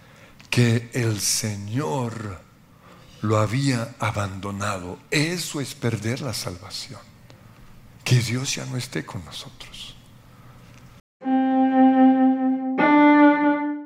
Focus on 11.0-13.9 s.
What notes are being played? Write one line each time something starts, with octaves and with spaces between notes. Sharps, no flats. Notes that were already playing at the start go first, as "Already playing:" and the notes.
C4
D4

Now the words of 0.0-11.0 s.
que el Señor lo había abandonado. Eso es perder la salvación. Que Dios ya no esté con nosotros.